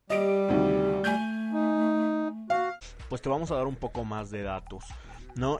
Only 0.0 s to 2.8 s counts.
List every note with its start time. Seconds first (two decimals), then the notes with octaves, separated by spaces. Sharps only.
0.10 G3 G4 D#5 D7
0.49 D2 C3 D#3
1.04 A3 G#5 G6
1.53 D#4
2.50 F#4 F5